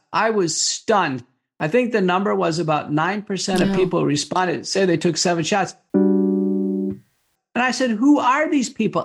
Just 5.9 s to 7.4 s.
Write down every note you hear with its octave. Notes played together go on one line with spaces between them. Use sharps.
G3 D4 F#4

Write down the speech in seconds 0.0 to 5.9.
I was stunned. I think the number was about 9% of people responded, say they took seven shots.